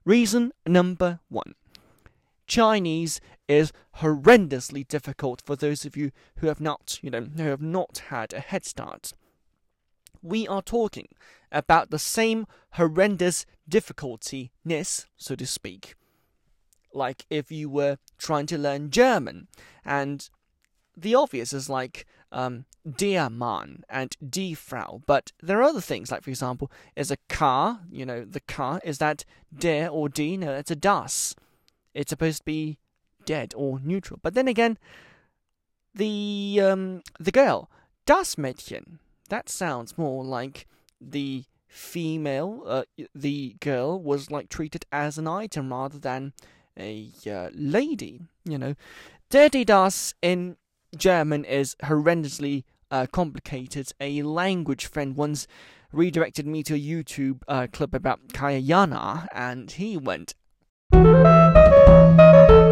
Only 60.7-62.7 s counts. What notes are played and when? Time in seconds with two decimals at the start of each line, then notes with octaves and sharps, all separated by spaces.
60.93 E3 F#4
61.04 A4
61.14 C5
61.24 E5
61.55 E3 D#5
61.66 E3
61.71 C#5
61.76 E3
61.87 E3
62.18 D#5
62.33 C#5
62.49 E3 A4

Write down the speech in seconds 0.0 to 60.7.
Reason number one. Chinese is horrendously difficult for those of you who have not, you know, who have not had a head start. We are talking about the same horrendous difficultyness, so to speak, like if you were trying to learn German, and the obvious is like um, der Mann and die Frau, but there are other things, like for example, is a car, you know, the car, is that der or die? No, that's a das it's supposed to be dead or neutral. But then again, the um, the girl, das Mädchen, that sounds more like the female, uh, the girl was like treated as an item rather than a uh, lady. You know, dirty das in German is horrendously uh, complicated. A language friend once redirected me to a YouTube uh, clip about Kaya Jana, and he went